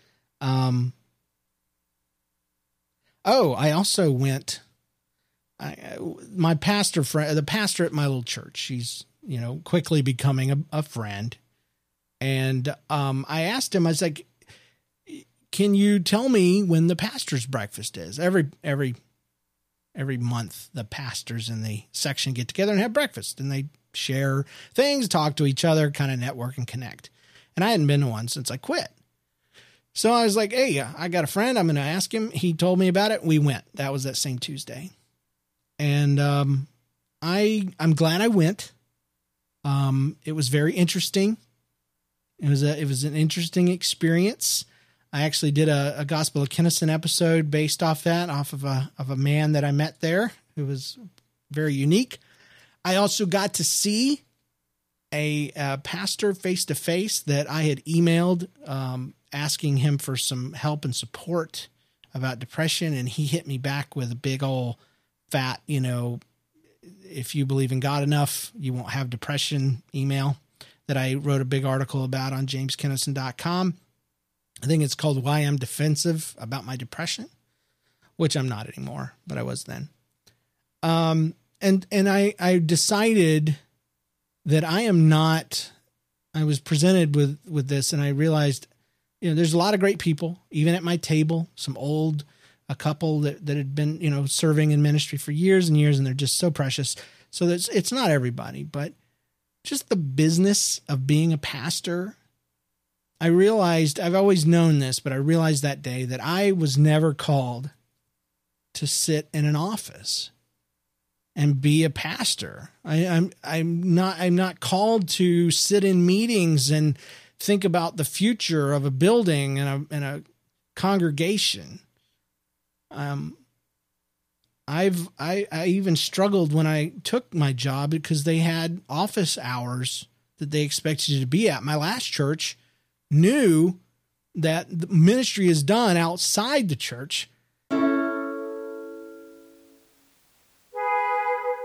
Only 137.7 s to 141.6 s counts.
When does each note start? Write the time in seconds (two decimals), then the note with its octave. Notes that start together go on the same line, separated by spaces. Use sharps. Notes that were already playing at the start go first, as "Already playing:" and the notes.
137.71 C#4 E4 A4
140.73 G#4 B4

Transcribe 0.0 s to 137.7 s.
Um, Oh, I also went. I, my pastor friend, the pastor at my little church, she's you know quickly becoming a, a friend, and um, I asked him. I was like, "Can you tell me when the pastor's breakfast is?" Every every every month, the pastors in the section get together and have breakfast, and they share things, talk to each other, kind of network and connect. And I hadn't been to one since I quit. So I was like, hey, I got a friend. I'm going to ask him. He told me about it. We went. That was that same Tuesday. And um, I, I'm glad I went. Um, it was very interesting. It was a, it was an interesting experience. I actually did a, a Gospel of Kinnison episode based off that, off of a of a man that I met there who was very unique. I also got to see a, uh pastor face to face that I had emailed um, asking him for some help and support about depression, and he hit me back with a big old fat, you know, if you believe in God enough, you won't have depression email that I wrote a big article about on jameskinnison.com. I think it's called Why I'm Defensive About My Depression, which I'm not anymore, but I was then. Um, and and I, I decided that I am not I was presented with with this and I realized you know there's a lot of great people even at my table some old a couple that, that had been you know serving in ministry for years and years and they're just so precious. So that's it's not everybody but just the business of being a pastor I realized I've always known this but I realized that day that I was never called to sit in an office and be a pastor. I, I'm I'm not I'm not called to sit in meetings and think about the future of a building and a and a congregation. Um, I've I I even struggled when I took my job because they had office hours that they expected you to be at. My last church knew that ministry is done outside the church,